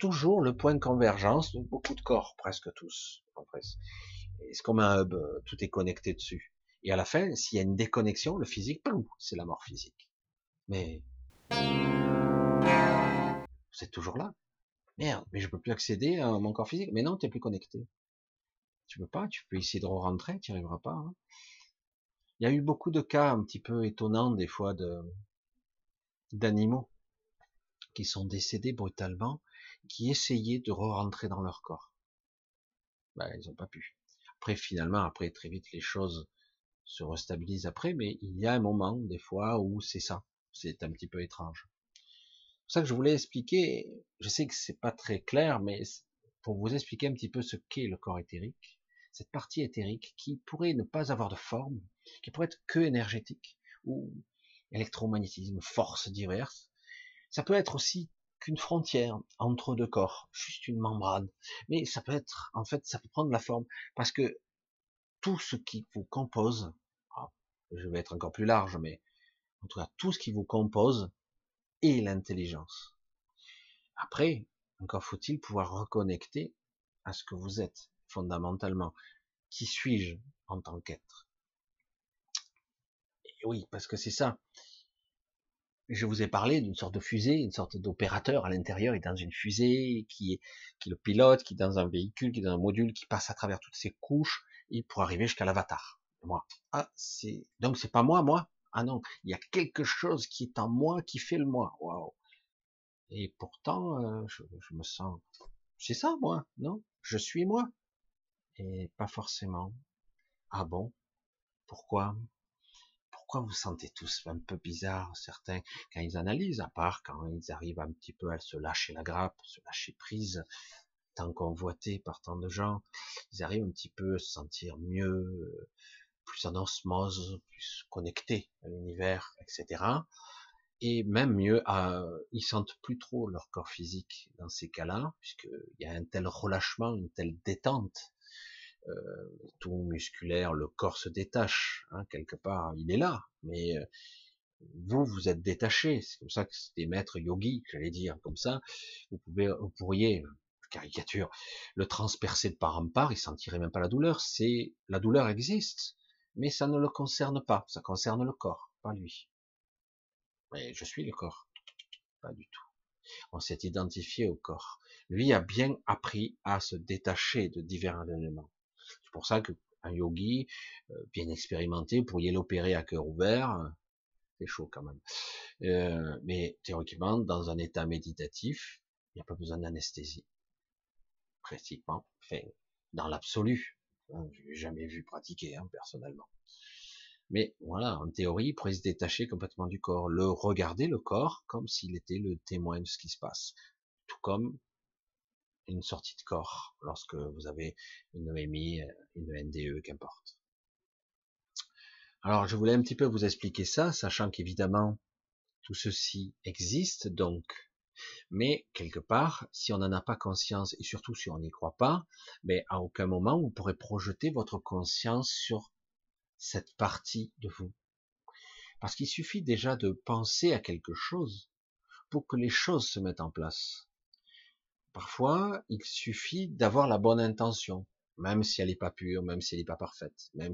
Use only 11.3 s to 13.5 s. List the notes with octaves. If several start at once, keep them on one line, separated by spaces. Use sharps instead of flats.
C#2 C3 A#3
G#2 F3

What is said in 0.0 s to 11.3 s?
toujours le point de convergence de beaucoup de corps, presque tous. C'est comme un hub, euh, tout est connecté dessus. Et à la fin, s'il y a une déconnexion, le physique, c'est la mort physique. Mais